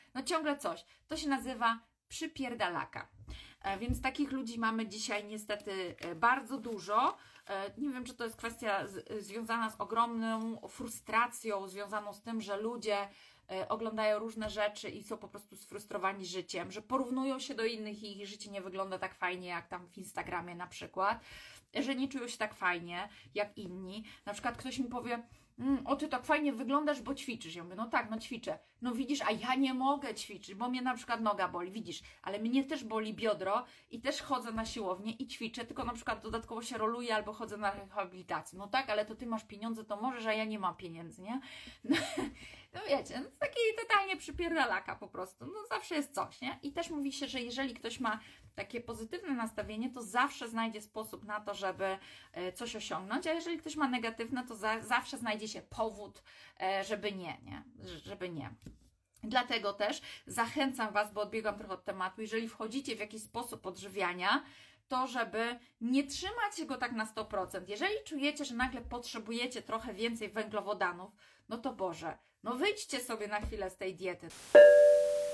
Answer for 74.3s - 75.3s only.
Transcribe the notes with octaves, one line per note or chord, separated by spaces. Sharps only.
B4 D5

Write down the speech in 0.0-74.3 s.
No ciągle coś. To się nazywa przypierdalaka. E, więc takich ludzi mamy dzisiaj niestety e, bardzo dużo. Nie wiem, czy to jest kwestia związana z ogromną frustracją, związaną z tym, że ludzie oglądają różne rzeczy i są po prostu sfrustrowani życiem, że porównują się do innych i ich życie nie wygląda tak fajnie jak tam w Instagramie na przykład, że nie czują się tak fajnie jak inni. Na przykład ktoś mi powie, mm, o ty tak fajnie wyglądasz, bo ćwiczysz. Ja mówię, no tak, no ćwiczę. No widzisz, a ja nie mogę ćwiczyć, bo mnie na przykład noga boli, widzisz, ale mnie też boli biodro i też chodzę na siłownię i ćwiczę, tylko na przykład dodatkowo się roluję albo chodzę na rehabilitację. No tak, ale to ty masz pieniądze, to możesz, a ja nie mam pieniędzy, nie? No, no wiecie, no, taki totalnie przypierdalaka po prostu. No zawsze jest coś, nie? I też mówi się, że jeżeli ktoś ma takie pozytywne nastawienie, to zawsze znajdzie sposób na to, żeby e, coś osiągnąć, a jeżeli ktoś ma negatywne, to za, zawsze znajdzie się powód, e, żeby nie, nie? Żeby nie. Dlatego też zachęcam Was, bo odbiegam trochę od tematu, jeżeli wchodzicie w jakiś sposób odżywiania, to żeby nie trzymać go tak na 100%. Jeżeli czujecie, że nagle potrzebujecie trochę więcej węglowodanów, no to Boże, no wyjdźcie sobie na chwilę z tej diety.